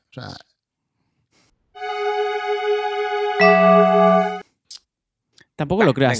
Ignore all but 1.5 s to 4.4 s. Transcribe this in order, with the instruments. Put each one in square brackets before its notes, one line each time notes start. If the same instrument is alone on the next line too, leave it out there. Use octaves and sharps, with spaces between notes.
[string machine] G#4 F#5
[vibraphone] F#3 E5 D6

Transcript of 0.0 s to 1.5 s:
O sea,